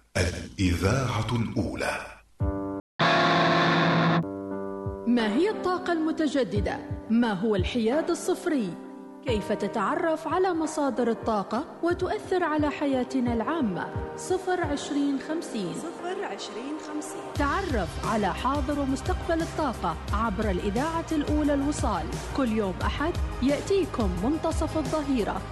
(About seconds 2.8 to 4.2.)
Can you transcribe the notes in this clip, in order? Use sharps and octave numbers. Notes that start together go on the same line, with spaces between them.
E3 F3 A#3 C#4 E4 F4